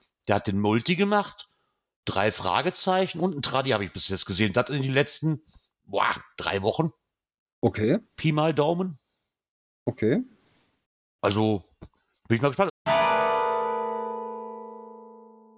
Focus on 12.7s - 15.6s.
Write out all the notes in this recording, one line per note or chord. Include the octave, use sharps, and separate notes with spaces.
A3 G#4 A#4 B4 D5 F#5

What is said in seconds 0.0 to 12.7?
Der hat den Multi gemacht. Drei Fragezeichen und ein Tradi habe ich bis jetzt gesehen. Das in den letzten, boah, drei Wochen. Okay, Pi mal Daumen. okay. Also, bin ich mal gespannt.